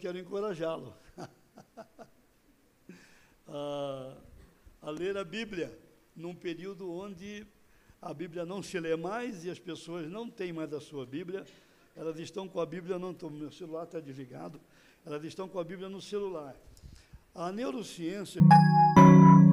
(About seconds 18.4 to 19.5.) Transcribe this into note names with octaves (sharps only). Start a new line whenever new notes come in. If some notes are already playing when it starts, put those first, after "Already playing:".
Already playing: D#3 F#3
G#5
D#3 F#3 C#4 B5